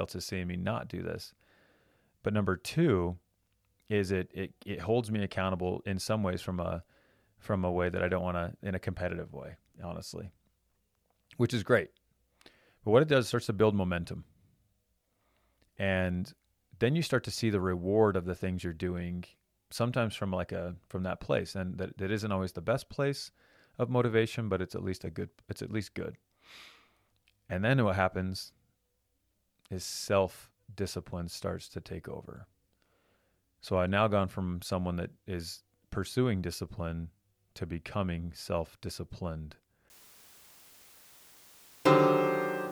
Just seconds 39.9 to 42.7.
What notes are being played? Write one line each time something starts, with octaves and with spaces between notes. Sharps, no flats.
D3 D#3 F#3 G4 C5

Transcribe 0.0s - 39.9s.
else is seeing me not do this. But number two is it it it holds me accountable in some ways from a from a way that I don't want to in a competitive way, honestly. Which is great. But what it does it starts to build momentum. And then you start to see the reward of the things you're doing sometimes from like a from that place. And that, that isn't always the best place of motivation but it's at least a good it's at least good. And then what happens is self discipline starts to take over. So i've now gone from someone that is pursuing discipline to becoming self disciplined